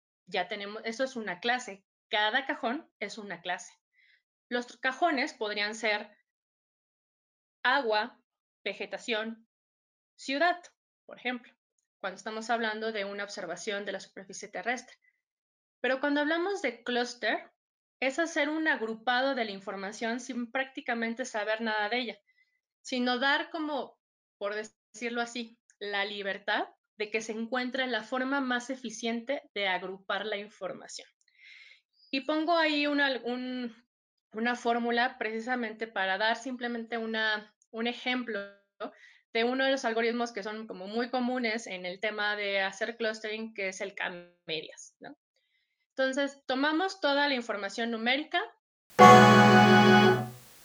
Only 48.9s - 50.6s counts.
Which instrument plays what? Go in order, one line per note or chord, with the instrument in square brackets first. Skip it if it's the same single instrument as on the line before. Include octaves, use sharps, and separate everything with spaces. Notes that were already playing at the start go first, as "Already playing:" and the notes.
[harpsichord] B1 A2 B3 [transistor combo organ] G#3 F#4 [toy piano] B4 F#5 C#6